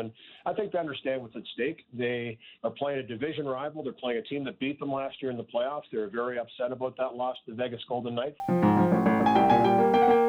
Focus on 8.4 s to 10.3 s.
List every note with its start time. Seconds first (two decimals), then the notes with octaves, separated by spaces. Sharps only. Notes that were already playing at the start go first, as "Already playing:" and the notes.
Already playing: G5
8.48 F3
8.62 G#2
8.77 F3
8.92 A1
9.06 A1
9.20 A1
9.26 G#5
9.35 C2 G5
9.50 A#2 G#5
9.64 G3 G5
9.78 A#3
9.94 A#3 G5
10.02 F#5
10.08 A#3 G5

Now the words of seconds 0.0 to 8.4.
And I think they understand what's at stake. They are playing a division rival. They're playing a team that beat them last year in the playoffs. They're very upset about that loss to Vegas Golden Knights.